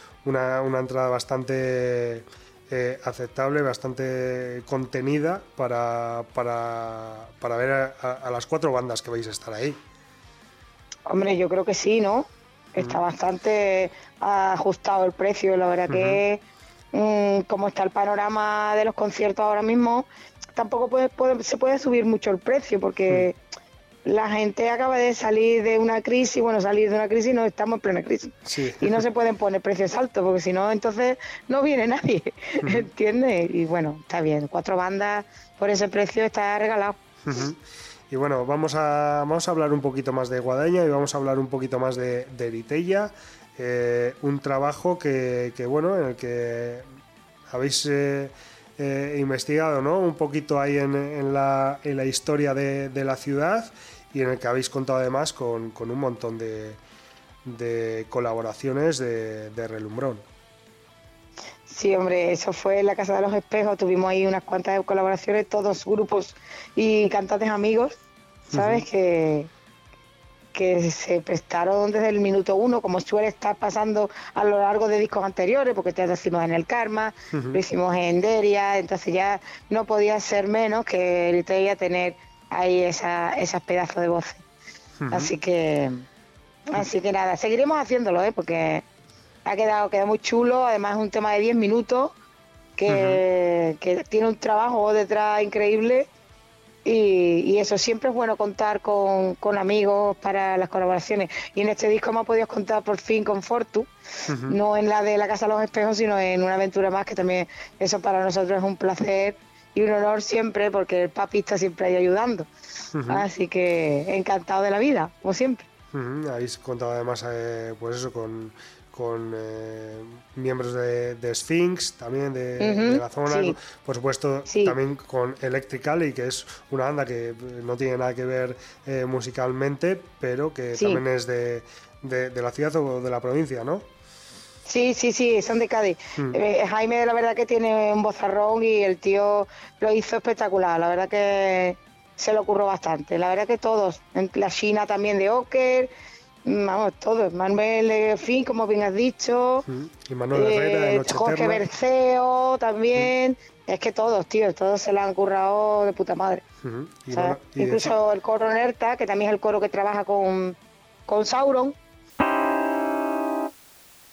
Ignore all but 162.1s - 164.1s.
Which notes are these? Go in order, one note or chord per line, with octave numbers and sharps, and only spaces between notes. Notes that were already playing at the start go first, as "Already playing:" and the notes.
C#4 D#4 E4 G4 C5